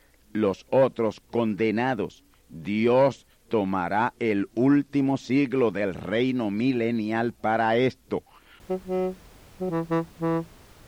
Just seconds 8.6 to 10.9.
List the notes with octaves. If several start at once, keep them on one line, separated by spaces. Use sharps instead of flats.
F#3
F#3
F#3
E3
E3
E3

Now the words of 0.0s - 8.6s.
los otros condenados. Dios tomará el último siglo del reino milenial para esto.